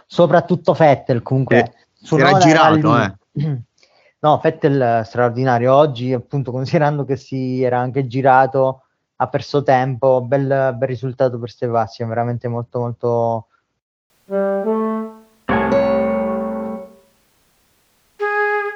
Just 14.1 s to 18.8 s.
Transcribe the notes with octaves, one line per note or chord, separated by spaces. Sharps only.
G3
A3
C2 A2 C4 C#5 G#5
G3 A3 C#5
G#4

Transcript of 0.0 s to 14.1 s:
Soprattutto Vettel, comunque. Eh, si era girato, eh. No, Vettel straordinario oggi, appunto, considerando che si era anche girato ha perso tempo, bel, bel risultato per Sebastian, veramente molto molto